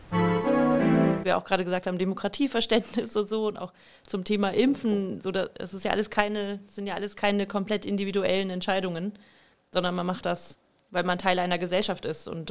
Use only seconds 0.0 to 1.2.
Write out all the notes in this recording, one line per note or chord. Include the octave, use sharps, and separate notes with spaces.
G#2 F3 A4 B5 C#6 B6
D#3 B3 C#4 C#5
E3 G3 A3 C4 E4